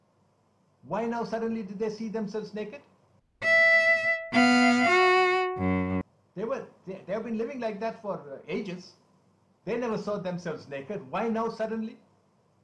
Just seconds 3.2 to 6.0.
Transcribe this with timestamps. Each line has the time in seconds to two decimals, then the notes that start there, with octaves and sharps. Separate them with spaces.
3.43 E5
4.32 B3 F5
4.89 F#4
5.58 F#2